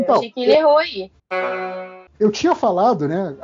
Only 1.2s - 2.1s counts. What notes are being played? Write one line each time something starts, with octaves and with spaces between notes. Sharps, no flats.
F#3
B2
F#3